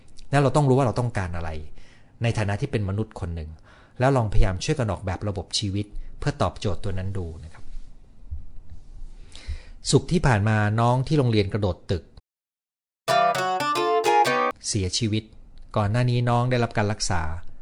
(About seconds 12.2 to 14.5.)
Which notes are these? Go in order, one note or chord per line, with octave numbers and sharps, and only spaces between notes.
E3 G3 B4 F5
F#3 F#4
D4
F4 A4
F4 G#4 A#4 G#5
B3 D#4 G4 C#5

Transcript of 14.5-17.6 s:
เสียชีวิตก่อนหน้านี้น้องได้รับการรักษา